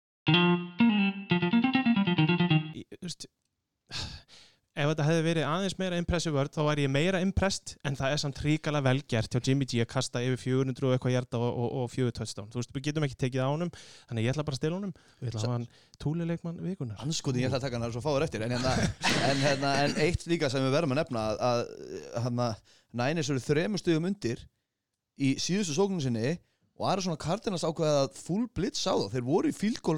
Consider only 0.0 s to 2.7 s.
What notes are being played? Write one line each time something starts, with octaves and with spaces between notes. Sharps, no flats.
D#3
F3
A#3
G#3
G3
F3
F3
A#3
C4
C4
A#3
G3
F3
D#3
F3
F3
D#3